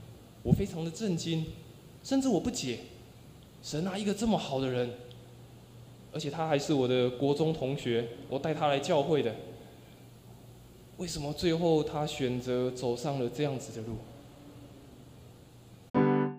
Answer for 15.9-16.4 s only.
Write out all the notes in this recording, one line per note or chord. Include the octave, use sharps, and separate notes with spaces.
D3 G3 B3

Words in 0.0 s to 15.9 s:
我非常的震惊，甚至我不解。神啊，一个这么好的人，而且他还是我的国中同学，我带他来教会的。为什么最后他选择走上了这样子的路？